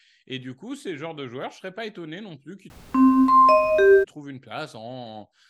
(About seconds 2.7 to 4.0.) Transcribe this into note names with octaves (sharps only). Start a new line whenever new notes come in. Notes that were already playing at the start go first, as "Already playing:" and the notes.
C4
C6
D#5
G4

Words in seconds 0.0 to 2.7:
Et du coup, ces genres de joueurs, je ne serais pas étonné non plus qu'ils